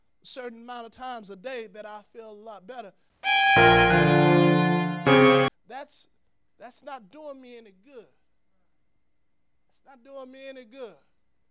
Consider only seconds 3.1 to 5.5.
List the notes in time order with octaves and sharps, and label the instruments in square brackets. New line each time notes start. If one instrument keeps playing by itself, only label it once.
[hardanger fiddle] G5 G#5
[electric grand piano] A#1 F4 A#4
[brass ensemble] D3 F3 [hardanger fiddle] F4 [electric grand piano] F#6
[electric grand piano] C#3 G#4 C5 [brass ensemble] C4 [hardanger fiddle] G4 C#6